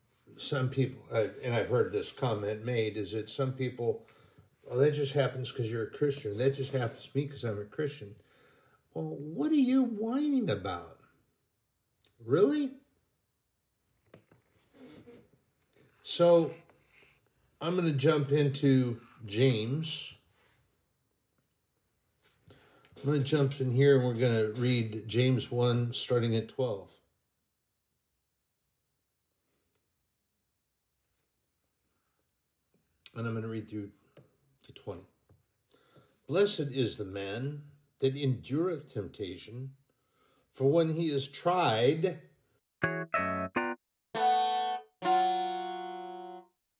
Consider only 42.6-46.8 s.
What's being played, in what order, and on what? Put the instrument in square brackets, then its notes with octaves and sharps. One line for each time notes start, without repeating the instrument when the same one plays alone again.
[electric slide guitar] E3 F#4 G#4 C#5
F#2 A3 C#5 D#5 E5
B3 F4 B4 D5 G5 A#5
[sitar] A3 B3
F#3 F4